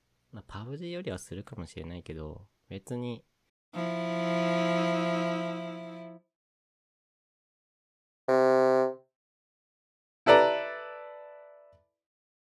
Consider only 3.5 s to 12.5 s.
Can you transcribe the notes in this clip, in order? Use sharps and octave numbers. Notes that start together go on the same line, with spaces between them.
F3 E4
C3
E4 A4 B4 D5 A#5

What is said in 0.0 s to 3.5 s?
まあ、パブ G よりはするかもしれないけど、別に